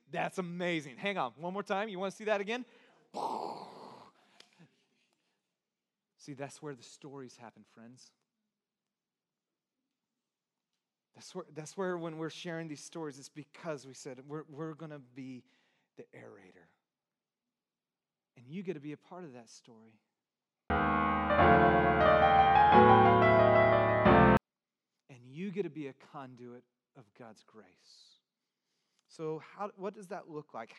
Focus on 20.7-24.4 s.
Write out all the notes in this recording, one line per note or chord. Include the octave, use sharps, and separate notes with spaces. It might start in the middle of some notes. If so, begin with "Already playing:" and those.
Already playing: D#2 D#3 G#3 B3
D5
D#2 C#3 F3 A3 C#5
D#5
D5
G5
G5
G#5
A2 F#3 B3 G#5
G5
F5
E5
D#5
E5
D5
D#5
C#2 C3 F3 A3 D5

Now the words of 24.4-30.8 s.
And you get to be a conduit of God's grace. So, how, what does that look like?